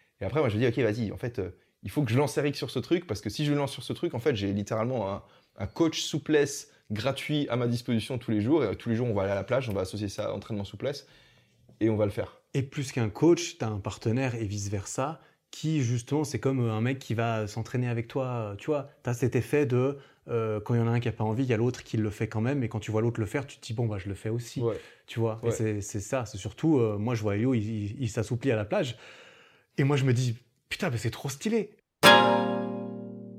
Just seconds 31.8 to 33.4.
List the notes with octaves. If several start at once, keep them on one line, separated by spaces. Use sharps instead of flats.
A#2 G3 C4 F5 G#5 A#5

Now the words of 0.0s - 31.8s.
Et après moi je me dis ok vas-y, en fait euh, il faut que je lance Eric sur ce truc parce que si je le lance sur ce truc, en fait j'ai littéralement un, coach souplesse gratuit à ma disposition tous les jours et euh, tous les jours on va aller à la plage, on va associer ça à entraînement souplesse et on va le faire. Et plus qu'un coach, t'as un partenaire et vice versa, qui justement, c'est comme euh, un mec qui va s'entraîner avec toi. euh, Tu vois, t'as cet effet de euh, quand il y en a un qui a pas envie, il y a l'autre qui le fait quand même. Et quand tu vois l'autre le faire, tu te dis bon bah je le fais aussi. Ouais. Tu vois. Ouais. c'est c'est ça. C'est surtout, euh, moi je vois Elio, il, il, il s'assouplit à la plage, et moi je me dis. Putain, mais c'est trop stylé.